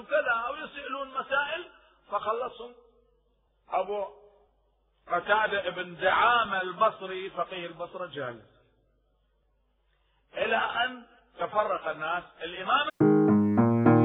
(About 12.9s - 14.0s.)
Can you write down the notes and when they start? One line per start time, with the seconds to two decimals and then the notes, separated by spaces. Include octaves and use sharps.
13.00 D#3 G#3
13.28 G#2
13.57 A#2
13.85 A#2 D#3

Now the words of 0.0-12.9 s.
وكذا ويسألون مسائل فخلصهم. أبو قتادة ابن دعامة البصري فقيه البصرة جالس. إلى أن تفرق الناس. الإمام